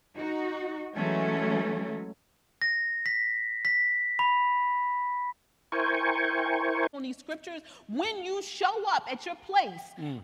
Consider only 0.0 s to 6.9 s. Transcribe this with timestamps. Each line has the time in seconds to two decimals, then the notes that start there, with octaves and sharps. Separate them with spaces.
0.17 D#4 F#4
0.96 E3 F#3 G#3 A3 C#4
2.62 A#6
3.06 B6
3.65 B6
4.19 B5
5.72 E4 A#4 C5 G5 G#5 C#6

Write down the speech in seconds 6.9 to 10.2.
on these scriptures, when you show up at your place mm.